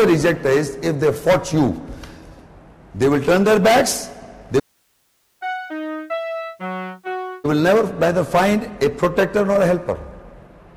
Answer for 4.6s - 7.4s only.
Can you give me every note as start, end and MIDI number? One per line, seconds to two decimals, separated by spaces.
5.42 5.68 78
5.70 6.03 63
6.10 6.50 76
6.60 6.91 54
7.05 7.36 66